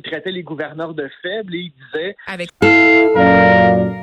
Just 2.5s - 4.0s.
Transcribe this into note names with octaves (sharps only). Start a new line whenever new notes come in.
E4 A4 F5
F#2 A#2 A#4 D5 F5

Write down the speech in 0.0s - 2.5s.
il traitait les gouverneurs de faibles et il disait, avec